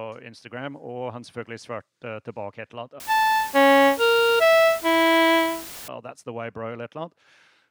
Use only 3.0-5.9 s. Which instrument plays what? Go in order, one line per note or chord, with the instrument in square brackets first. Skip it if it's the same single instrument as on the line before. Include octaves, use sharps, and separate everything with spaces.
[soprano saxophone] A5
C#4
A#4
E5
E4